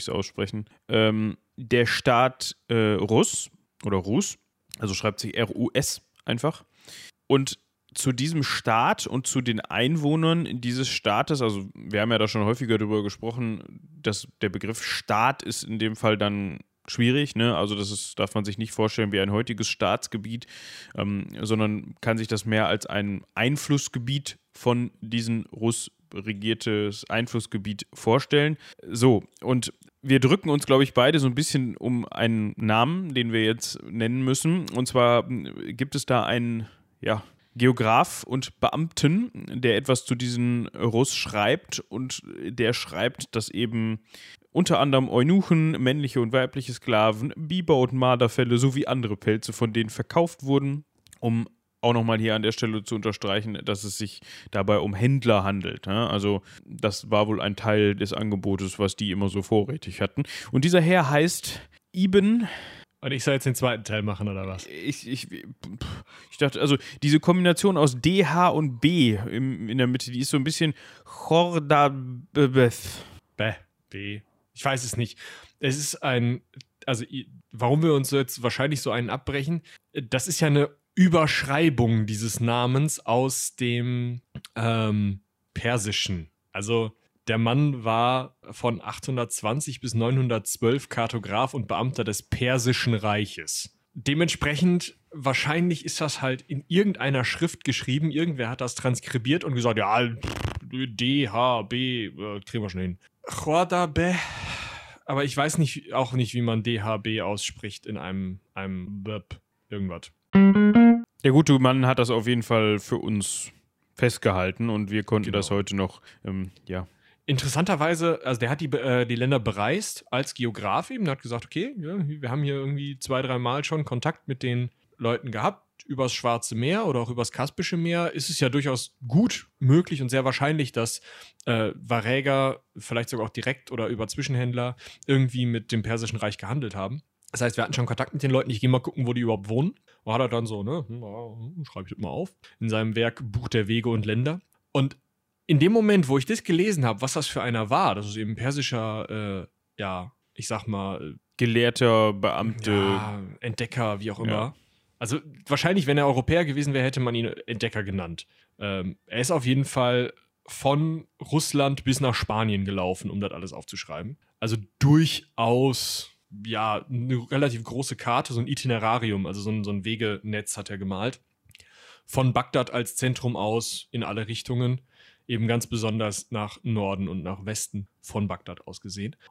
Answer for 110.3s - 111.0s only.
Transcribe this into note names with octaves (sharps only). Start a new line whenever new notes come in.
G3
G#3
A#3